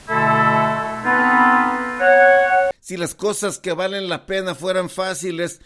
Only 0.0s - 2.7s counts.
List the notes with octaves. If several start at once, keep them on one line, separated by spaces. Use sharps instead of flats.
B2 D3 A3 E4 A4
B3 C4 D#4 F4 A4 B4
C#5 F#5